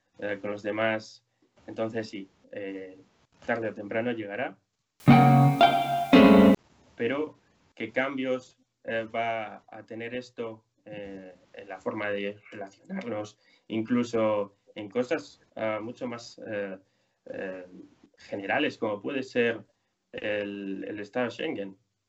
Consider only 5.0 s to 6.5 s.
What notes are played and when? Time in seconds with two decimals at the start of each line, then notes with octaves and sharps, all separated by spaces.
5.08 C#3 A#3 F#5 G5
5.61 F5 G5
6.13 G2 G#3 A3 C4 C#4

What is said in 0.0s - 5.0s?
eh, con los demás. Entonces sí, eh, tarde o temprano llegará,